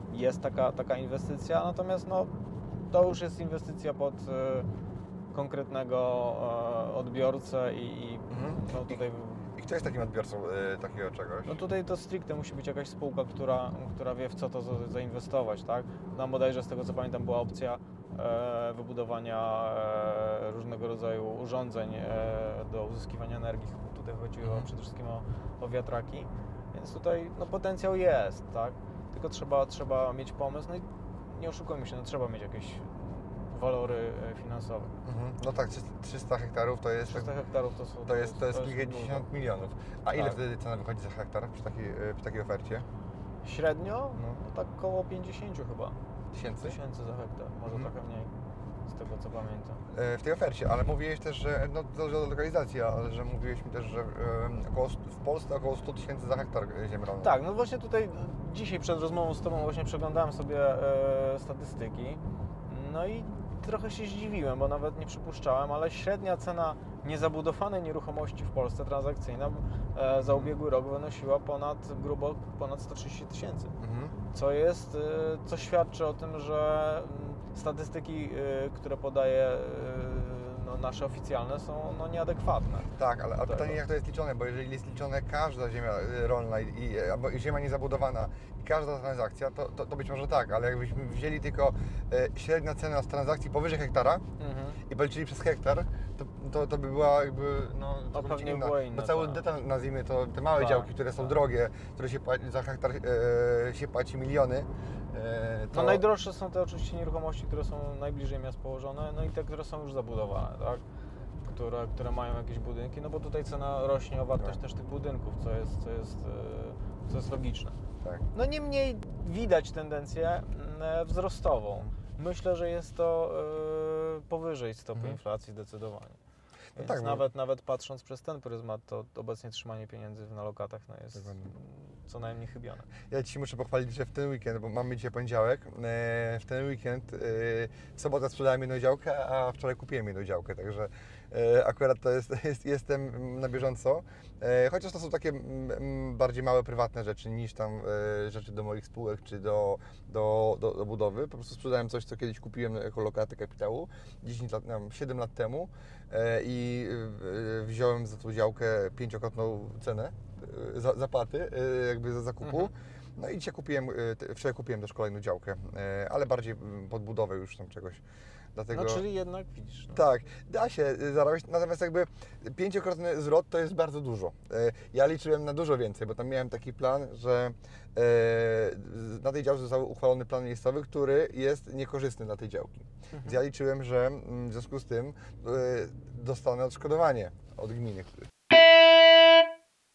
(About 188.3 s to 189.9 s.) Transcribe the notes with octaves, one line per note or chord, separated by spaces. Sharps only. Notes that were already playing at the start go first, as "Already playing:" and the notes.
E4 E5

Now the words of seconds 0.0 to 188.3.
Jest taka, taka inwestycja, natomiast no, to już jest inwestycja pod y, konkretnego e, odbiorcę i, i Mhm. no, tutaj kto jest takim odbiorcą y, takiego czegoś? no tutaj to stricte musi być jakaś spółka, która, która wie w co to za- zainwestować, tak? Nam bodajże z tego co pamiętam była opcja e, wybudowania e, różnego rodzaju urządzeń e, do uzyskiwania energii. Tutaj chodziło Mhm. przede wszystkim o, o wiatraki, więc tutaj no, potencjał jest, tak? Tylko trzeba, trzeba mieć pomysł, no i nie oszukujmy się, no, trzeba mieć jakieś walory e, finansowe. Mhm. No tak, 300 hektarów to jest, 300 hektarów to są... to jest, to jest kilkadziesiąt milionów. A ile Tak. wtedy cena wychodzi za hektar przy takiej, przy takiej ofercie? Średnio? No. No tak koło 50 chyba. Tysięcy? tysięcy za hektar, może Mhm. trochę mniej, z tego co pamiętam. E, W tej ofercie, ale mówiłeś też, że no, zależy od lokalizacji, ale że mówiłeś mi też, że około, w Polsce około 100 tysięcy za hektar e, ziemi rolnej. Tak, no właśnie tutaj dzisiaj przed rozmową z Tobą właśnie przeglądałem sobie e, statystyki, no i trochę się zdziwiłem, bo nawet nie przypuszczałem, ale średnia cena niezabudowanej nieruchomości w Polsce transakcyjna e, za ubiegły rok wynosiła ponad, grubo ponad 130 tysięcy. Mhm. co jest, y, co świadczy o tym, że mm, statystyki, y, które podaje no, nasze oficjalne są no, nieadekwatne. Tak, ale a Tego. pytanie jak to jest liczone, bo jeżeli jest liczone każda ziemia rolna i, i, albo ziemia niezabudowana każda transakcja, to, to, to być może tak, ale jakbyśmy wzięli tylko e, średnia cena z transakcji powyżej hektara Mhm. i policzyli przez hektar, to, to, to by była jakby no, całkowicie pewnie inna. Bo cały cena. detal nazwijmy to, te małe Tak, działki, które są tak. drogie, które się za hektar e, się płaci miliony, e, to No najdroższe są te oczywiście nieruchomości, które są najbliżej miast położone, no i te, które są już zabudowane, tak? Które, które mają jakieś budynki, no bo tutaj cena rośnie o wartość Tak. też tych budynków, co jest, co jest, y, co jest logiczne. Tak. No niemniej widać tendencję mm, wzrostową. Myślę, że jest to y, powyżej stopy Mhm. inflacji zdecydowanie. No tak, bo- nawet, nawet patrząc przez ten pryzmat, to obecnie trzymanie pieniędzy na lokatach no, jest Dokładnie. co najmniej chybione. Ja Ci muszę pochwalić, że w ten weekend, bo mamy dzisiaj poniedziałek, e, w ten weekend e, w sobotę sprzedałem jedną działkę, a wczoraj kupiłem jedną działkę, także e, akurat to jest, jest, jestem na bieżąco. E, Chociaż to są takie mm, mm, bardziej małe, prywatne rzeczy niż tam e, rzeczy do moich spółek czy do, do, do, do budowy. Po prostu sprzedałem coś, co kiedyś kupiłem jako lokatę kapitału 10 lat, nie wiem, 7 lat temu e, i e, wziąłem za tą działkę pięciokrotną cenę e, za- zapłaty, e, jakby za zakupu. Mhm. No i dzisiaj kupiłem, wczoraj kupiłem też kolejną działkę, ale bardziej mm, pod budowę już tam czegoś. Dlatego... No czyli jednak widzisz. No. Tak, da się y, zarobić, natomiast jakby pięciokrotny zwrot to jest bardzo dużo. Y, Ja liczyłem na dużo więcej, bo tam miałem taki plan, że y, na tej działce został uchwalony plan miejscowy, który jest niekorzystny dla tej działki. Więc ja liczyłem, że mm, w związku z tym dostanę odszkodowanie od gminy,